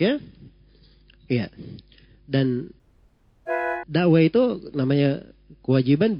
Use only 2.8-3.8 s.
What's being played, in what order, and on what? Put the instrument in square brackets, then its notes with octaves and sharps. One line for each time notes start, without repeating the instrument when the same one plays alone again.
[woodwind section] F4 G#5 [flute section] B4 E5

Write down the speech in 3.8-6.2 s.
dakwah itu namanya kewajiban